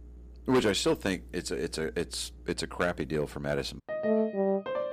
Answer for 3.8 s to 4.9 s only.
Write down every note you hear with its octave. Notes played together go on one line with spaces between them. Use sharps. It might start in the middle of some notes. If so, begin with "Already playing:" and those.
D#5
A3 D#5
G3
C5
D5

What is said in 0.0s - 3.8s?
which I still think it's a it's a it's it's a crappy deal for Madison